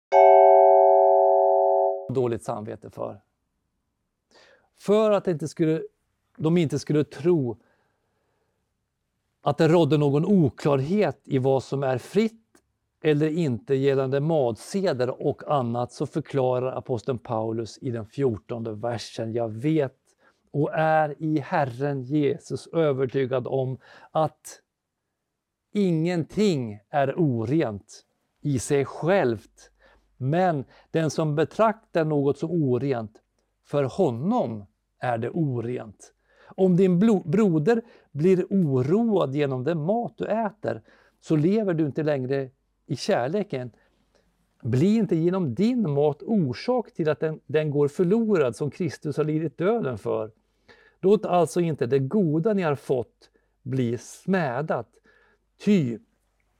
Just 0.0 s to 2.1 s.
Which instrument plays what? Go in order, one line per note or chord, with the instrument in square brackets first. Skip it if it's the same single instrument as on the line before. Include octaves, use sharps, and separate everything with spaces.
[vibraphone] G4 C#5 E5 F#5 G#5 A5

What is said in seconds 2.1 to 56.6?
dåligt samvete för. För att inte skulle, de inte skulle tro att det rådde någon oklarhet i vad som är fritt eller inte gällande matseder och annat så förklarar aposteln Paulus i den fjortonde versen. Jag vet och är i Herren Jesus övertygad om att ingenting är orent i sig självt. Men den som betraktar något som orent, för honom är det orent. Om din broder blir oroad genom den mat du äter, så lever du inte längre i kärleken. Bli inte genom din mat orsak till att den, den går förlorad som Kristus har lidit döden för. Låt alltså inte det goda ni har fått bli smädat. Ty